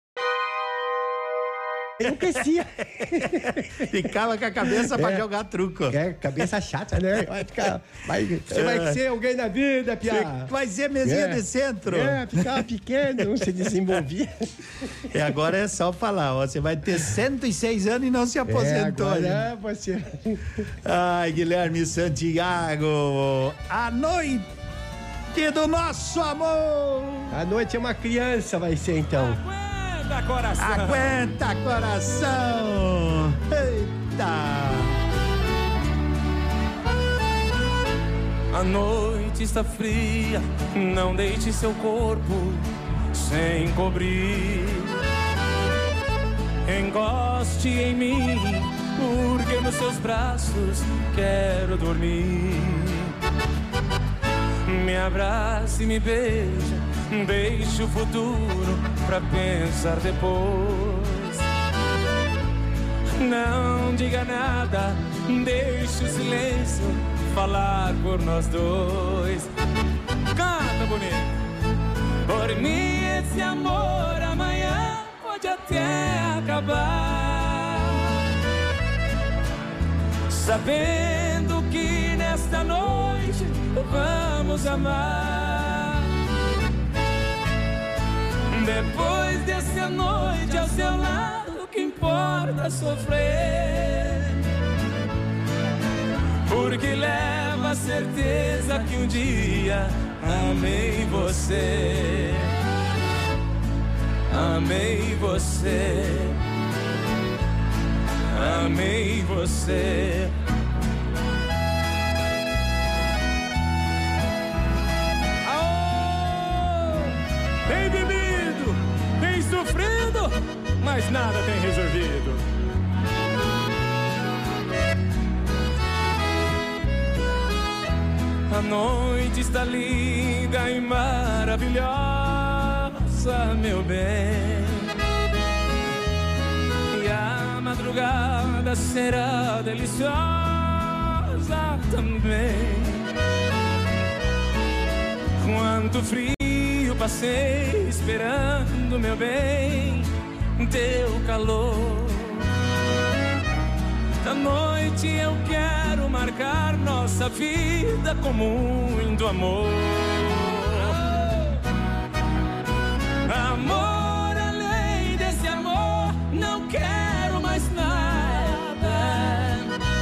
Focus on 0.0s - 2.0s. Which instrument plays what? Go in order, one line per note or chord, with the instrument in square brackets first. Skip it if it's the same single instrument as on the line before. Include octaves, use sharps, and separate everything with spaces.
[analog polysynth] B4 D#5 G5 C6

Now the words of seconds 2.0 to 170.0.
Aí não crescia. Ficava com a cabeça pra É. jogar truco. É, cabeça chata, né? Vai ficar. Vai, você vai ser alguém na vida, piada. Vai ser mesinha de centro. É, ficava pequeno, não se desenvolvia. E agora é só falar, ó, você vai ter 106 anos e não se aposentou. É, né? você. Ai, Guilherme Santiago, a noite do nosso amor. A noite é uma criança, vai ser então. Aguenta, coração. Aguenta, coração. Eita. A noite está fria, não deixe seu corpo sem cobrir. Encoste em mim, porque nos seus braços quero dormir. Me abrace e me beija, deixe o futuro pra pensar depois. Não diga nada, deixe o silêncio falar por nós dois. Canta bonito. Por mim esse amor amanhã pode até acabar. Sabendo que nesta noite vamos amar. Depois dessa noite ao seu lado, o que importa é sofrer. Porque leva a certeza que um dia amei você. Amei você. Amei você. Mas nada tem resolvido. A noite está linda e maravilhosa, meu bem. E a madrugada será deliciosa também. Quanto frio passei esperando, meu bem, teu calor. Da noite eu quero marcar nossa vida com muito amor. Amor além desse amor, não quero mais nada.